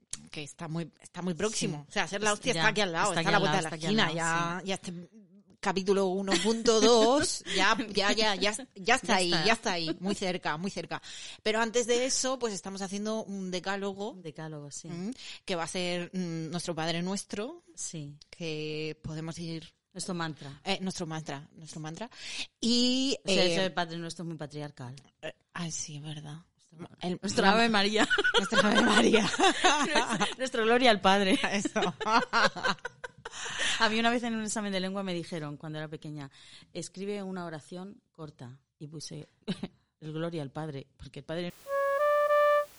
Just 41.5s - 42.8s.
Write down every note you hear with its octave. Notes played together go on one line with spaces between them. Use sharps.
C#5
D5
D5